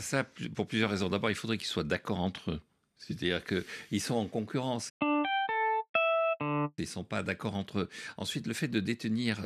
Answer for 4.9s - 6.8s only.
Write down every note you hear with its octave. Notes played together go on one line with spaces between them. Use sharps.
D4
G5
A4
E5
D3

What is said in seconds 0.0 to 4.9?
ça, pour plusieurs raisons. D'abord, il faudrait qu'ils soient d'accord entre eux. C'est-à-dire qu'ils sont en concurrence,